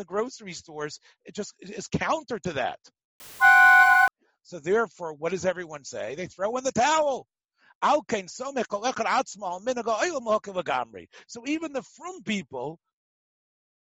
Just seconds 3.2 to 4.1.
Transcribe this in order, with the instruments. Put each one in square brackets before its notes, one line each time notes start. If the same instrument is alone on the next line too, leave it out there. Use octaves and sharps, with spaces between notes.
[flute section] F#5 G5 C6 F#6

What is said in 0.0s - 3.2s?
the grocery stores, it just is counter to that.